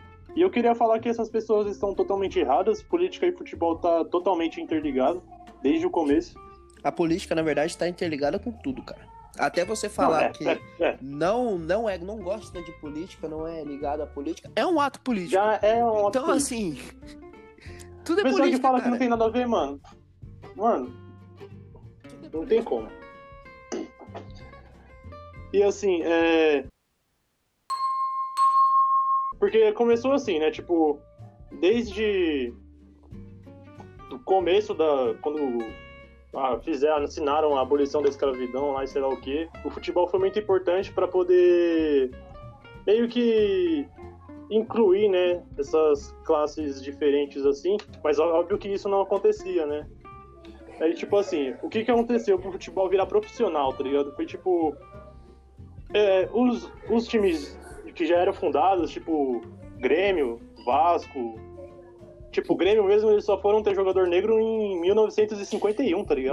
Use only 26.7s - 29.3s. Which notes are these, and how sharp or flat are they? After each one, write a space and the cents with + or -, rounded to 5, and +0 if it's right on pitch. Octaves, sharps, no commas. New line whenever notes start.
C6 +30
C6 +45